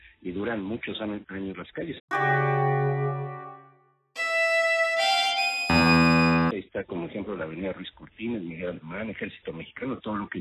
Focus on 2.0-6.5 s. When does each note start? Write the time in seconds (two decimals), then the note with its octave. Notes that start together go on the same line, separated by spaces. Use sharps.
2.11 C#3 F#4 G4 D5
4.16 E5
4.98 F5 G5
5.37 D#7
5.69 E2